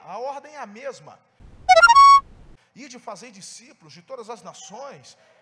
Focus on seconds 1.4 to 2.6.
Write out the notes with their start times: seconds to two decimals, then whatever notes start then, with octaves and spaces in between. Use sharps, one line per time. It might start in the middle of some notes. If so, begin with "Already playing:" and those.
1.69 F#5
1.75 E5
1.82 F6
1.88 A#5
1.94 C#6